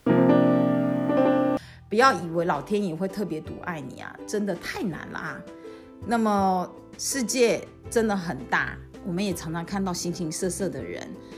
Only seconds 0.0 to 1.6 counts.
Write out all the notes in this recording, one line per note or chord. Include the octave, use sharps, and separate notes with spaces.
C3 F3 A#3
C4
D4
D4
C4
D4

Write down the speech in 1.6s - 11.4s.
不要以为老天爷会特别独爱你啊，真的太难了啊。那么世界真的很大，我们也常常看到形形色色的人。